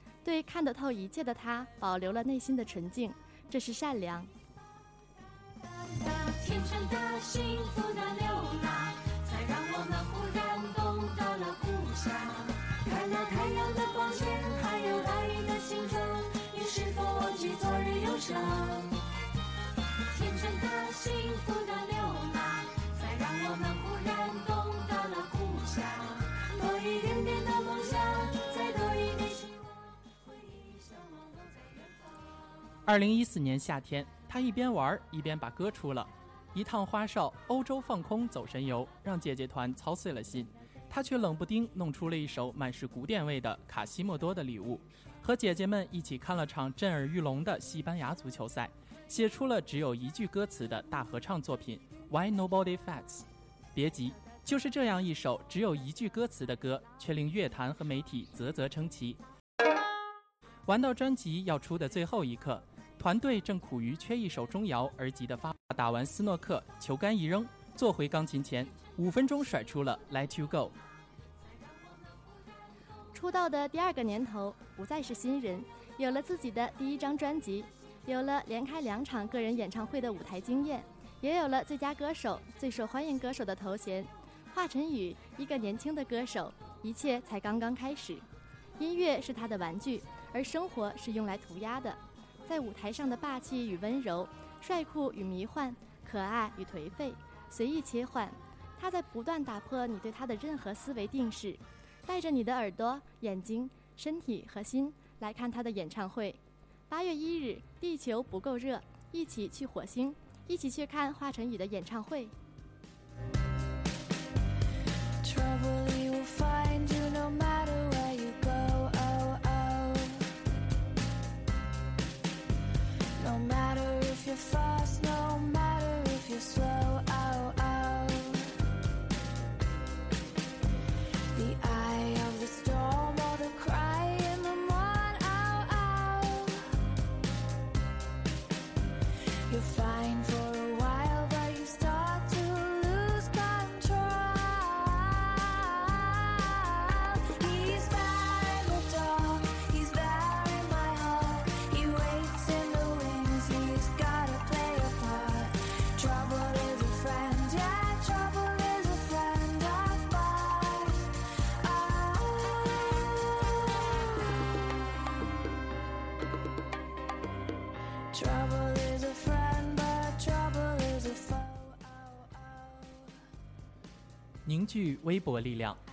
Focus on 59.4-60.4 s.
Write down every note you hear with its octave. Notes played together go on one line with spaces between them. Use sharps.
A#3
D#4
G3
G#4